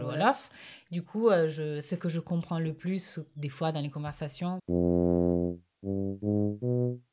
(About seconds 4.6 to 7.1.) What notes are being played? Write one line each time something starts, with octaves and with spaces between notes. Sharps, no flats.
F2
G2
G#2
B2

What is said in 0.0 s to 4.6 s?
Wolof. Du coup, euh, je, ce que je comprends le plus, des fois dans les conversations,